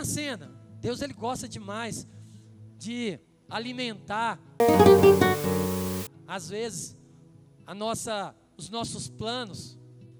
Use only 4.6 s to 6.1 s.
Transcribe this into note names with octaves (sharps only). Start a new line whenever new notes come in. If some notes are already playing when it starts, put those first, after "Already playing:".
Already playing: A#3
D#4
F#2
G#4
G4
D3
G4
D3 F#4
F#2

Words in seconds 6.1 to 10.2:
às vezes a nossa os nossos planos